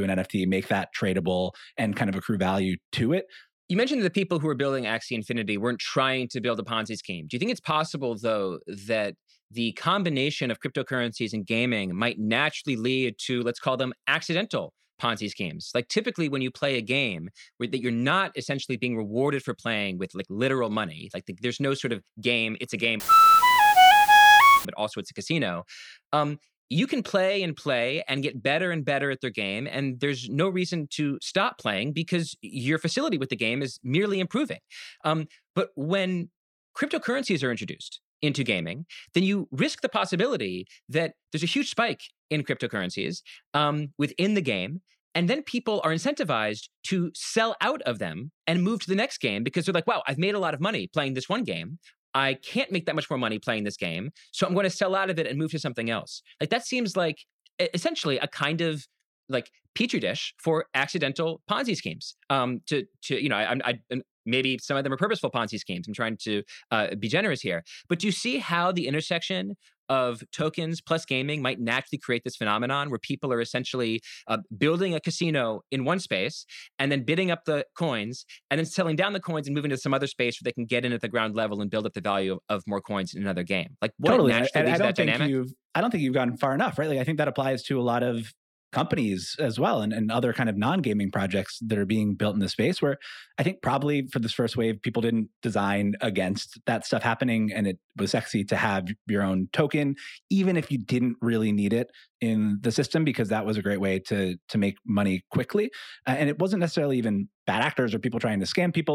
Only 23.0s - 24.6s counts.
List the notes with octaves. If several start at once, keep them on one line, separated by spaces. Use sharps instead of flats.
E6
B5
G#5
F#5
G#5
G#5
C#6